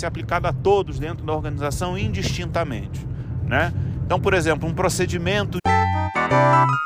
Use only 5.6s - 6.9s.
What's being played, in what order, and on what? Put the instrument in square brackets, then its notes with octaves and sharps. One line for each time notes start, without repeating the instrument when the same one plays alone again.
[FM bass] F#2 [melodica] A4 [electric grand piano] G5 A5 B6
[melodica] D#4
[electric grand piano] E2 C#7 [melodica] G#3 F#4 D5
[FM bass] C3 [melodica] D4 E4 G4 [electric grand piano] D5
[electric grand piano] B5 E6
D#6 F6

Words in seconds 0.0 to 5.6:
ser aplicado a todos dentro da organização indistintamente. Né? Então, por exemplo, um procedimento